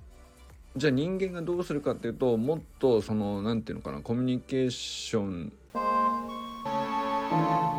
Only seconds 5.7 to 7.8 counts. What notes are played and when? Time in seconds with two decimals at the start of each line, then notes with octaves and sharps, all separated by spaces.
5.75 G#3 A#3 C5
6.29 C#6
6.65 C#3 A3 C#5
7.31 D#3 E3 D4 F4 A4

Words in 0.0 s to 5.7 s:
じゃあ人間がどうするかっていうともっとその何て言うのかなコミュニケーション